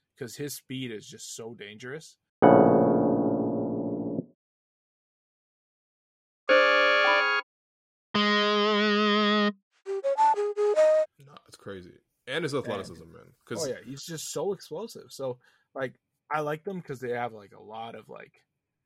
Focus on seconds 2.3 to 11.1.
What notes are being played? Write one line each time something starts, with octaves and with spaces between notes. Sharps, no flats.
A#1 A2 C#3 F#5
D4 G#4 C5 D5 C#6 F6
G5 B5
G#3
G4
C#5
A5
G#4
G#4
D#5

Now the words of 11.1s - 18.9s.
no, it's crazy. And his athleticism, man. Because Oh yeah, he's just so explosive. So like I like them because they have like a lot of like